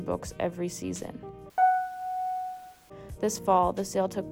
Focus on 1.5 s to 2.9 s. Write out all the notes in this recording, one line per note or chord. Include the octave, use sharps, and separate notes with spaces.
F#5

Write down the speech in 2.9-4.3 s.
This fall, the sale took